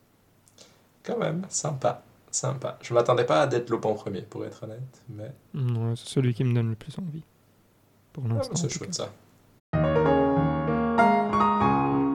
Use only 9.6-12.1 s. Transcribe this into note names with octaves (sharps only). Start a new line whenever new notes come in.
D#2 D#5
C#5
A#4
C#3 G#4 C#5
D#2
A#3
G#3 F5 A#5
G#3 C#6
A#5 D#6
C#2 G#5 C#6
C#3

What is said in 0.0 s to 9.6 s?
Quand même, sympa. Sympa. Je m'attendais pas à Deadloop en premier, pour être honnête. Mais... c'est celui qui me donne le plus envie. Pour ah, l'instant. c'est chouette ça.